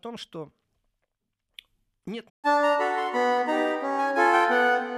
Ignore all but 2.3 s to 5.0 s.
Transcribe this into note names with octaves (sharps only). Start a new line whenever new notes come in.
D4 A5
A#5
F#4 A4 B5
C6
B3 B5
D#4 G4 A#5
C#4
G#5
F4 A4 G#5
G5
B3 F#5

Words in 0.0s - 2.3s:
том, что нет